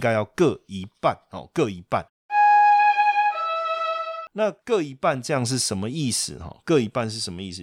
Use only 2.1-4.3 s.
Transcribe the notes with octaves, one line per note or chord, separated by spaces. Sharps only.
G#5
E5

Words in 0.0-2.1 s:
应该要各一半哦，各一半。